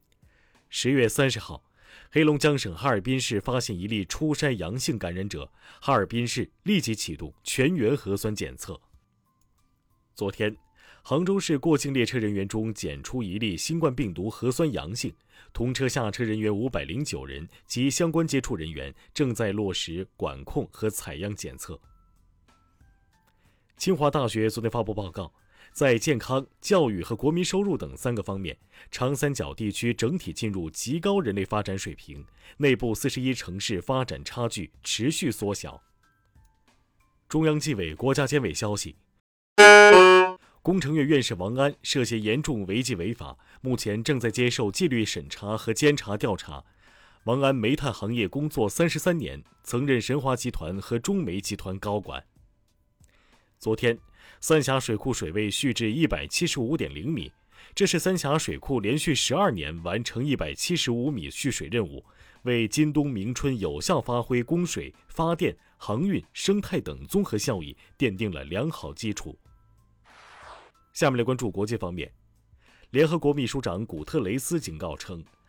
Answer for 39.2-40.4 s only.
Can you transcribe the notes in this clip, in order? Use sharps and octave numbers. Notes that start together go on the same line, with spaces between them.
G#3
F#3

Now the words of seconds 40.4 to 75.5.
工程院院士王安涉嫌严重违纪违法，目前正在接受纪律审查和监察调查。王安煤炭行业工作三十三年，曾任神华集团和中煤集团高管。昨天。三峡水库水位蓄至一百七十五点零米，这是三峡水库连续十二年完成一百七十五米蓄水任务，为今冬明春有效发挥供水、发电、航运、生态等综合效益奠定了良好基础。下面来关注国际方面，联合国秘书长古特雷斯警告称，